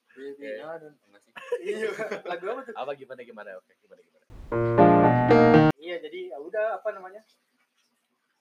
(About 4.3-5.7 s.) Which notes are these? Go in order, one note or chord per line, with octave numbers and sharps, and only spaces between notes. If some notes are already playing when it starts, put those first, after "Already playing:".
A#2
F3 G#3 D4 F4
B2
A#3 D#4
D#3